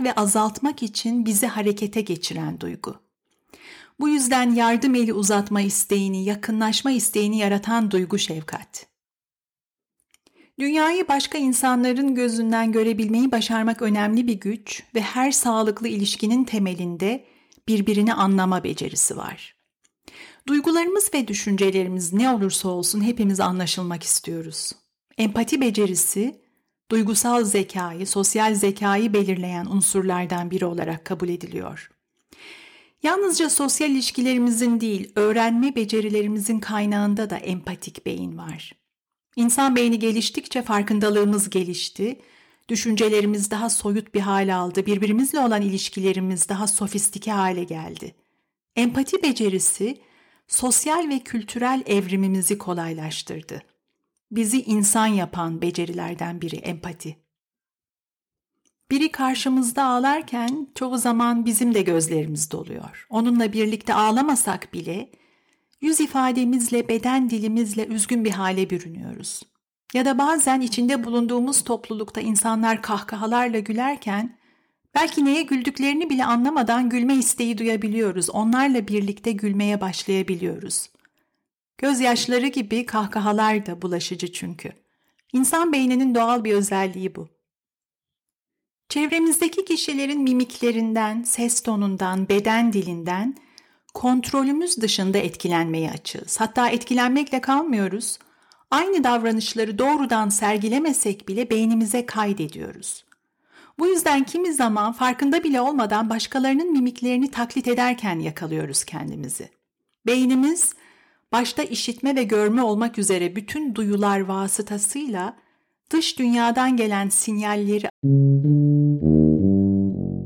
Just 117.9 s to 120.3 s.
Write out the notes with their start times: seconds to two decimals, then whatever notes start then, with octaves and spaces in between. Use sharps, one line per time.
118.04 C#3
118.44 D3
119.01 D#2
119.39 G2
119.92 F#1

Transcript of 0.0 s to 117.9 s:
ve azaltmak için bizi harekete geçiren duygu. Bu yüzden yardım eli uzatma isteğini, yakınlaşma isteğini yaratan duygu şefkat. Dünyayı başka insanların gözünden görebilmeyi başarmak önemli bir güç ve her sağlıklı ilişkinin temelinde birbirini anlama becerisi var. Duygularımız ve düşüncelerimiz ne olursa olsun hepimiz anlaşılmak istiyoruz. Empati becerisi, duygusal zekayı, sosyal zekayı belirleyen unsurlardan biri olarak kabul ediliyor. Yalnızca sosyal ilişkilerimizin değil, öğrenme becerilerimizin kaynağında da empatik beyin var. İnsan beyni geliştikçe farkındalığımız gelişti, düşüncelerimiz daha soyut bir hale aldı, birbirimizle olan ilişkilerimiz daha sofistike hale geldi. Empati becerisi sosyal ve kültürel evrimimizi kolaylaştırdı. Bizi insan yapan becerilerden biri empati. Biri karşımızda ağlarken çoğu zaman bizim de gözlerimiz doluyor. Onunla birlikte ağlamasak bile yüz ifademizle, beden dilimizle üzgün bir hale bürünüyoruz. Ya da bazen içinde bulunduğumuz toplulukta insanlar kahkahalarla gülerken belki neye güldüklerini bile anlamadan gülme isteği duyabiliyoruz. Onlarla birlikte gülmeye başlayabiliyoruz. Gözyaşları gibi kahkahalar da bulaşıcı çünkü. İnsan beyninin doğal bir özelliği bu. Çevremizdeki kişilerin mimiklerinden, ses tonundan, beden dilinden kontrolümüz dışında etkilenmeye açığız. Hatta etkilenmekle kalmıyoruz. Aynı davranışları doğrudan sergilemesek bile beynimize kaydediyoruz. Bu yüzden kimi zaman farkında bile olmadan başkalarının mimiklerini taklit ederken yakalıyoruz kendimizi. Beynimiz başta işitme ve görme olmak üzere bütün duyular vasıtasıyla dış dünyadan gelen sinyalleri